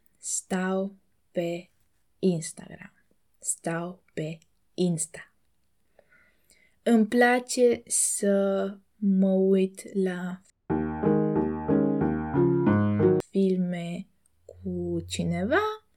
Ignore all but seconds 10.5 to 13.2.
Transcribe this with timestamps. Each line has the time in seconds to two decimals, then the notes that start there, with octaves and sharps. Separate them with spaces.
10.70 D#2
11.03 D#3 G#3
11.35 D#2
11.68 D#3 G#3 C#4
12.01 D#2
12.34 C#3 F3
12.67 G#2
12.99 D#3 F#3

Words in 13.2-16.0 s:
filme cu cineva